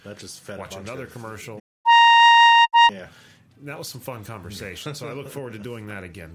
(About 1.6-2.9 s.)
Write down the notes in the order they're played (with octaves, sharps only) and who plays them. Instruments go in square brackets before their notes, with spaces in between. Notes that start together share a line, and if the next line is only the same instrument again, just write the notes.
[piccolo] A#5
A#5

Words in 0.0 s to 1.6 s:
That just fed Watch another of- commercial.